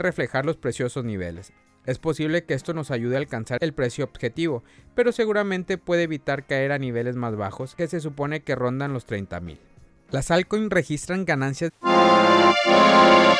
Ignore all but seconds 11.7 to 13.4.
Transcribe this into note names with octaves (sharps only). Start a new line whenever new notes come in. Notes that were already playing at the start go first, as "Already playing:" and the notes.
A2 F3 G#3 C4 F4 F5
D5
A2 F3 G#3 C4 F4 C#5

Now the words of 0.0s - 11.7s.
reflejar los preciosos niveles. Es posible que esto nos ayude a alcanzar el precio objetivo, pero seguramente puede evitar caer a niveles más bajos que se supone que rondan los 30.000. Las altcoins registran ganancias